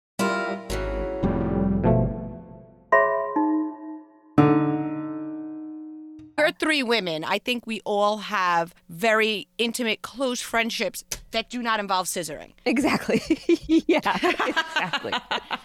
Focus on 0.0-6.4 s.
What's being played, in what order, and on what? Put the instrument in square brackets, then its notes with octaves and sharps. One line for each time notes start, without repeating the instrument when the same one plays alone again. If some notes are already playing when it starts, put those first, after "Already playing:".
[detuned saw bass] G3 [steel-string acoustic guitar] E4 F4 A#4
[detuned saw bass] G#1 [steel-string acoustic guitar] C#3 E3 F#3
[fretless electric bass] F1 F2 A2 [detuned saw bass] G3
[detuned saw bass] G#1 [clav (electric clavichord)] B2 F3 A3
[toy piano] G#4 C#5 E5 B5 C6
D#4
[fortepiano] D3 [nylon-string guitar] D#4